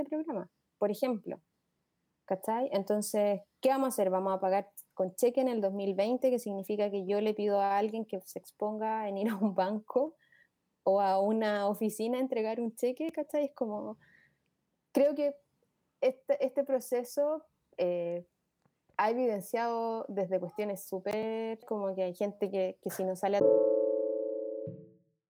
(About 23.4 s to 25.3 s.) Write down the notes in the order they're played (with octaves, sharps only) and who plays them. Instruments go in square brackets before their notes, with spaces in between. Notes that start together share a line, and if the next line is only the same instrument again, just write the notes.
[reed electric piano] D#4 E4 A4 C5 C#5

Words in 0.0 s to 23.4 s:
programa, por ejemplo. ¿Cachai? Entonces, ¿qué vamos a hacer? Vamos a pagar con cheque en el 2020, que significa que yo le pido a alguien que se exponga en ir a un banco o a una oficina a entregar un cheque, ¿cachai? Es como, creo que este, este proceso eh, ha evidenciado desde cuestiones súper como que hay gente que, que, si no sale a